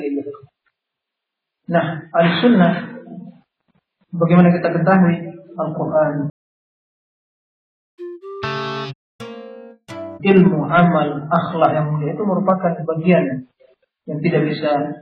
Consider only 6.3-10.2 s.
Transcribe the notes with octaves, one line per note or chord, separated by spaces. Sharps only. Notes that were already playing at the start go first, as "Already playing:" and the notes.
F4
G4
C#3 A3
A#3 C4 C#4
G2 D4 E4